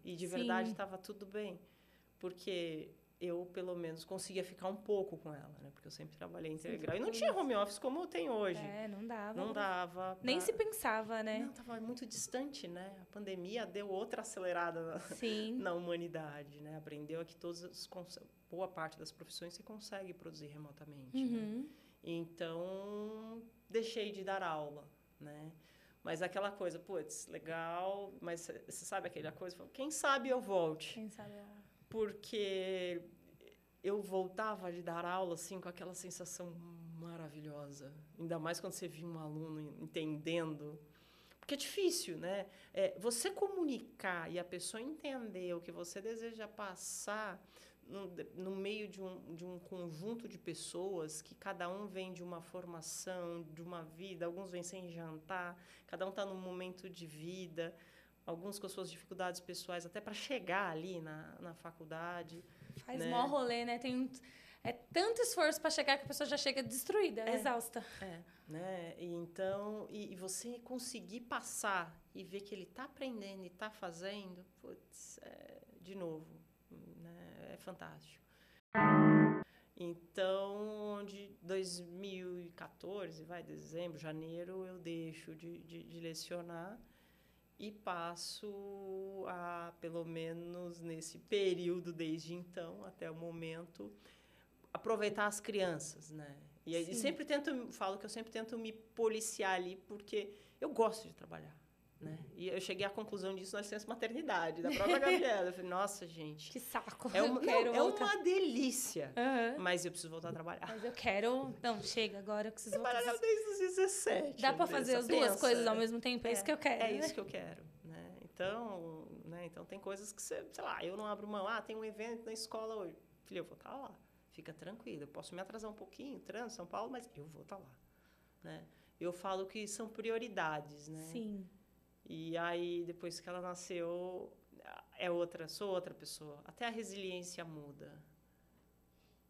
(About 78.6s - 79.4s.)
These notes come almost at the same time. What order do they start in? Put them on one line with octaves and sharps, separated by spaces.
A3 G#3 D#3 F#3